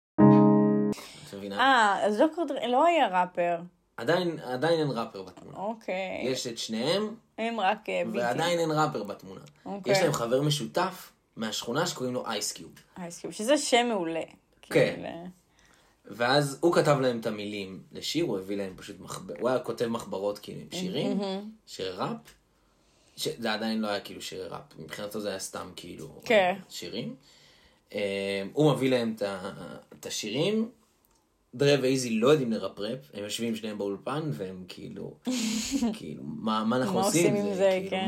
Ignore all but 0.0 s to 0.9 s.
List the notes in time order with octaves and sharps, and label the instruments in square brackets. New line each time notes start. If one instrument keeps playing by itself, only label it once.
[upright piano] C#3 G#3 D#4